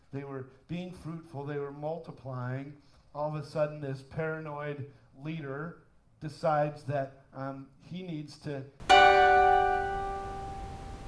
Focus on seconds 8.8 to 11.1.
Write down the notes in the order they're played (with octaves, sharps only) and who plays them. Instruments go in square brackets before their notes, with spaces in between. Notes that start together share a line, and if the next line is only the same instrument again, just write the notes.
[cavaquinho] G4 D5 F#5 G5